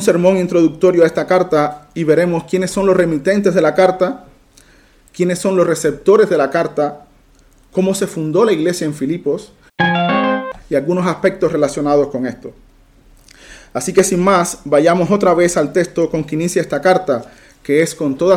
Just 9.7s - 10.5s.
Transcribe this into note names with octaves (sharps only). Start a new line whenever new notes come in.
F3 G#5
F5
G#3 C4 C#5
C5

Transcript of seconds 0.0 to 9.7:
sermón introductorio a esta carta y veremos quiénes son los remitentes de la carta, quiénes son los receptores de la carta, cómo se fundó la iglesia en Filipos